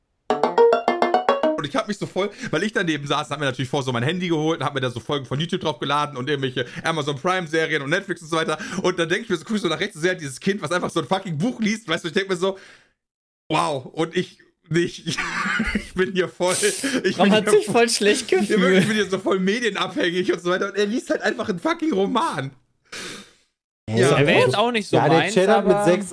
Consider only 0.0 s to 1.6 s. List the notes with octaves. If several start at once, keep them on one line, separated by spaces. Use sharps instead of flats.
D3
F3
A#4
F5
F4
F4
F#5
C#5
D#4